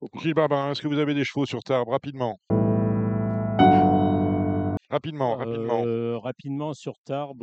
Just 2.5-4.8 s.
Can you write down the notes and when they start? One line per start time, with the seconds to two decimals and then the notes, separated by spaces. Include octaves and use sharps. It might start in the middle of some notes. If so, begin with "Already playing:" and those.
Already playing: B1 A2 E3 G3
3.59 G1 G2 F#3 F#5